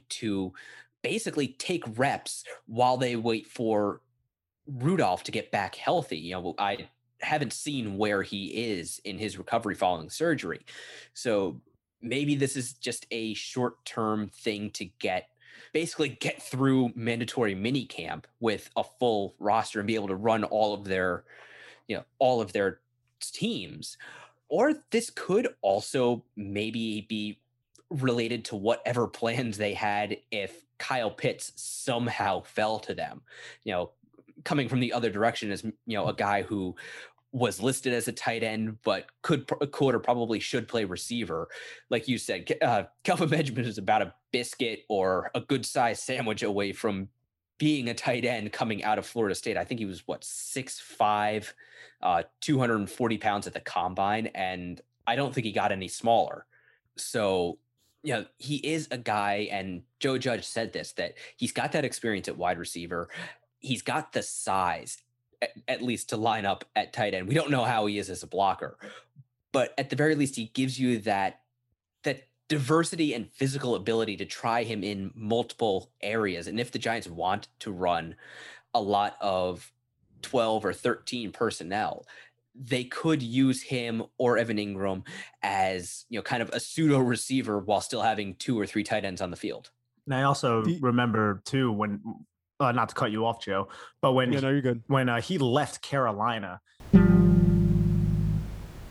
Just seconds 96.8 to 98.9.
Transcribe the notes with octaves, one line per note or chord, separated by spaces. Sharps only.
G#1 F3 G3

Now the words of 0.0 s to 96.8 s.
to basically take reps while they wait for Rudolph to get back healthy. You know, I haven't seen where he is in his recovery following surgery, so maybe this is just a short term thing to get basically get through mandatory mini camp with a full roster and be able to run all of their, you know, all of their teams. Or this could also maybe be related to whatever plans they had if Kyle Pitts somehow fell to them. You know, coming from the other direction is, you know, a guy who was listed as a tight end, but could could or probably should play receiver. Like you said, uh, Kelvin Benjamin is about a biscuit or a good size sandwich away from being a tight end coming out of Florida State. I think he was what six five, uh, two hundred and forty pounds at the combine, and I don't think he got any smaller. So you know, he is a guy, and Joe Judge said this that he's got that experience at wide receiver. He's got the size at, least to line up at tight end. We don't know how he is as a blocker, but at the very least, he gives you that that diversity and physical ability to try him in multiple areas. And if the Giants want to run a lot of 12 or 13 personnel, they could use him or Evan Engram as, you know, kind of a pseudo receiver while still having two or three tight ends on the field. And I also the, remember too when uh, not to cut you off, Joe, but when yeah, no, you're good. When uh, he left Carolina,